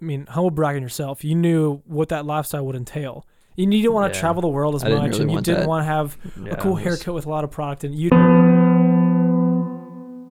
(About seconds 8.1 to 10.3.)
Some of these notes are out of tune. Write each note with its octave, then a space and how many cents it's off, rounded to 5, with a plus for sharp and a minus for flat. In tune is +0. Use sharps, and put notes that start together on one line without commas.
F3 +0 B3 +25